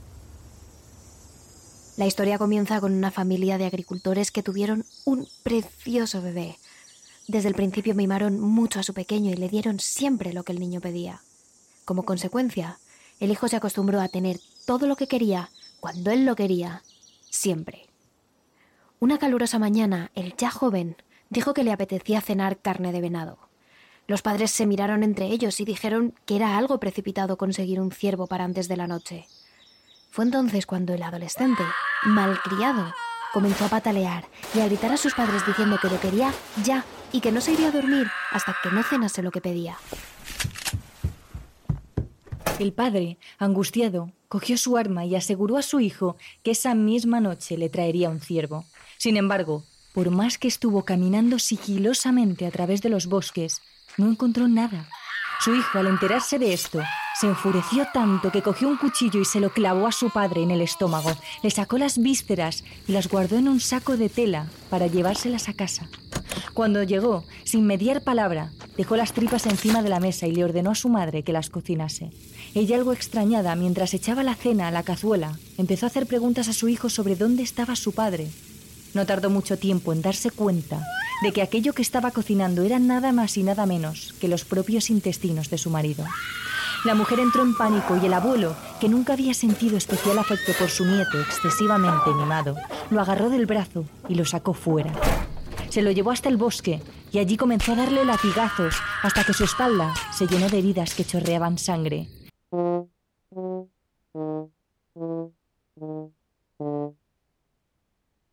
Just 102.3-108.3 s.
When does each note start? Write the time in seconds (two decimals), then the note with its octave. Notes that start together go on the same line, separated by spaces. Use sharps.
102.53 F3
103.34 F#3
104.15 D#3
104.97 E3
105.79 D#3
106.60 D3